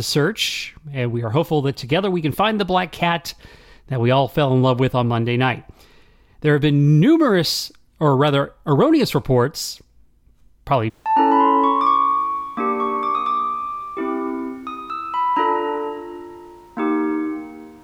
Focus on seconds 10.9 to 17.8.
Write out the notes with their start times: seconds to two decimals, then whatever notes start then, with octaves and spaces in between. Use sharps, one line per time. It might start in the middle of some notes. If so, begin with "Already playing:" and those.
11.06 A5
11.17 C#4 E4 A4 A#5
11.32 B5
11.40 C6
11.64 C#6
11.81 D6
11.87 C#6
12.57 A#3 D4 G4 D6
12.80 C#6
13.03 D6
13.15 D#6
13.26 D6
13.97 C4 E4 G4
14.67 D#6
14.90 E6
15.14 B5
15.36 D4 F4 A4 A#5
16.77 A#3 D#4 G4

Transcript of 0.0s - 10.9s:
search. And we are hopeful that together we can find the black cat that we all fell in love with on Monday night. There have been numerous, or rather erroneous reports, probably